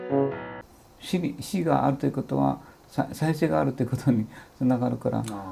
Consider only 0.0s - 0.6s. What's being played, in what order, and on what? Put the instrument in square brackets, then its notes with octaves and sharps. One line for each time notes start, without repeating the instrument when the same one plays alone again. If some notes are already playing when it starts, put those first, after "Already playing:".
Already playing: [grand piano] F#3 B3
[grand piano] A2 [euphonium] C#3
[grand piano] B1